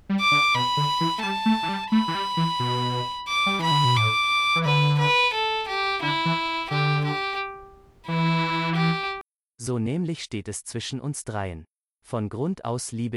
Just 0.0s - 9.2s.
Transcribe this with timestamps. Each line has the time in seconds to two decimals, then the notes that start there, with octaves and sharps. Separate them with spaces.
0.09 G3
0.20 D6
0.31 D3
0.55 B2 B5
0.77 D3
1.01 E3
1.18 A3
1.22 G3 A5
1.46 A3
1.63 E3
1.69 G3
1.92 A3 B5
2.08 E3
2.15 G3
2.37 E3
2.60 B2
3.28 D6
3.46 G3
3.59 E3 B5
3.71 D3
3.85 B2
3.97 A2 D6
4.56 E3
4.65 D3 B4
4.99 B4
5.33 A4
5.68 G4
6.02 D3 E4
6.25 E3
6.70 D3 G4
7.05 G4
8.07 E3 E4
8.76 G4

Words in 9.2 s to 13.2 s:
So nämlich steht es zwischen uns dreien. Von Grund aus liebe